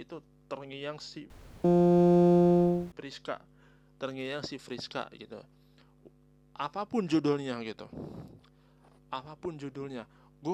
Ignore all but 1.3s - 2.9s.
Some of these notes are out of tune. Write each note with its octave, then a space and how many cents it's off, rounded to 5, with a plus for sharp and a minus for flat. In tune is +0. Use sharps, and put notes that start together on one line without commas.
F3 +0